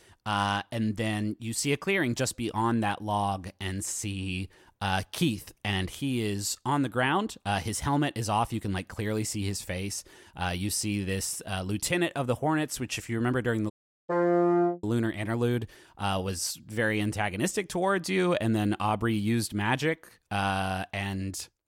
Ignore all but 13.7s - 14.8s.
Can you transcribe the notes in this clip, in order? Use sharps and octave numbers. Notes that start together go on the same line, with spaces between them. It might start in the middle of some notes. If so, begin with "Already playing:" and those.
F3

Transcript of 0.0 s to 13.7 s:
Uh, and then you see a clearing just beyond that log and see uh, Keith, and he is on the ground. Uh, his helmet is off. You can like clearly see his face. Uh, you see this uh, lieutenant of the Hornets, which, if you remember during the